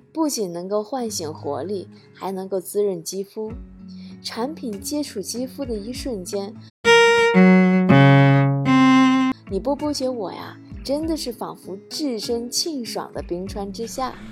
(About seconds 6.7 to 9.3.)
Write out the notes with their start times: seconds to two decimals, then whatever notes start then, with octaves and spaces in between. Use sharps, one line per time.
6.85 A#4
7.34 F#3
7.88 C#3
8.66 C4